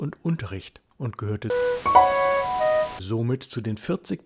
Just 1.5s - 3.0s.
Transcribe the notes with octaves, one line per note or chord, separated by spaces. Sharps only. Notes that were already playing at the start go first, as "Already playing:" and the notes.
Already playing: B4
C#6
C#5 F#5 B5
D#5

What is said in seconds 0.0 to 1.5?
und Unterricht und gehörte